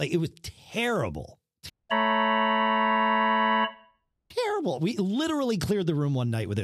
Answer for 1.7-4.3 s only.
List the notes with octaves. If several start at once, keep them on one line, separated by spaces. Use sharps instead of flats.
A3 C#5 A#5 B5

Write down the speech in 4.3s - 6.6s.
We literally cleared the room one night with it.